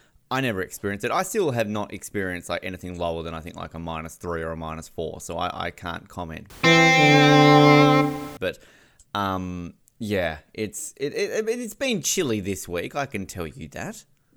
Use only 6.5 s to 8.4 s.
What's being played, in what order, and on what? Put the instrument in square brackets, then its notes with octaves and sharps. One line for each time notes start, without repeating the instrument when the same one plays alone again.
[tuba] E3 [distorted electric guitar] C4
[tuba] D3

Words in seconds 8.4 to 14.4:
But um, yeah, it's it, it it's been chilly this week. I can tell you that.